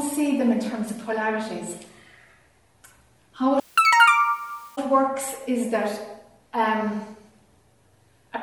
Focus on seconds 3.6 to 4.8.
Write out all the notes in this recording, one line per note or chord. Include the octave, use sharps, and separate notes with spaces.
E6
C#7
A#5
F6
D6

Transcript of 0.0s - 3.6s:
see them in terms of polarities. How